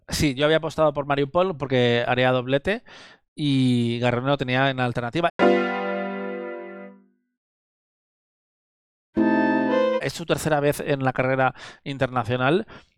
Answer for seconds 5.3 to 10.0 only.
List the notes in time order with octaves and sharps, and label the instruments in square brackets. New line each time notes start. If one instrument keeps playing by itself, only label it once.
[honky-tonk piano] G3 B3 F4
[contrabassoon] C3 [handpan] A3 E4 [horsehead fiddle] D#4 A5
[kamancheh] B4 C5